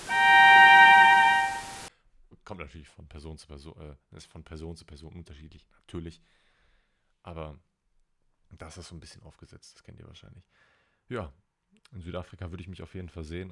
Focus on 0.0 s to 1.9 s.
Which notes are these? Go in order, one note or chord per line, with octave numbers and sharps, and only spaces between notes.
G5 A#5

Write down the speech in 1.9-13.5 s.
Kommt natürlich von Person zu Person, äh, ist von Person zu Person unterschiedlich, natürlich. Aber das ist so ein bisschen aufgesetzt, das kennt ihr wahrscheinlich. Ja, in Südafrika würde ich mich auf jeden Fall sehen.